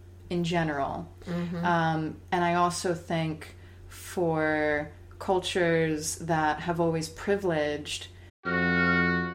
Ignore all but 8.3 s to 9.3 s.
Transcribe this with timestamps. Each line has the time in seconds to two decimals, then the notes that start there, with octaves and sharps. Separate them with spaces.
8.46 F2 F#4 F6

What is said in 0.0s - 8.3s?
in general mm-hmm. um, and i also think for cultures that have always privileged